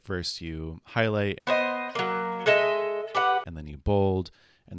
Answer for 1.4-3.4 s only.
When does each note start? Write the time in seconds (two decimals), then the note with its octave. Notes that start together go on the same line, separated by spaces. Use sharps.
1.47 B3 C5 D#5
1.95 F#3 A#3
2.46 G#3 A4 D#5 E5
3.15 G4 B4 F#5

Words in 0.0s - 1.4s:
first you highlight